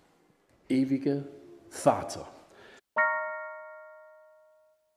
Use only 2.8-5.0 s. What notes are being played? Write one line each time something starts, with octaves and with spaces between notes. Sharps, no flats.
D#5 A#5 C#6 F6 A#6 C#7